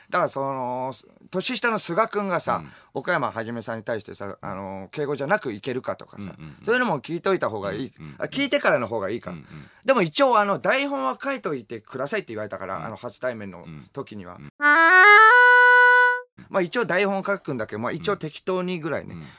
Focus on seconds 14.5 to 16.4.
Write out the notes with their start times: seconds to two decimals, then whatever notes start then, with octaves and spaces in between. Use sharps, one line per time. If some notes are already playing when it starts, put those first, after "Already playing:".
14.62 D4
14.76 E4
14.90 F#4
15.04 G#4
15.18 A4
15.31 B4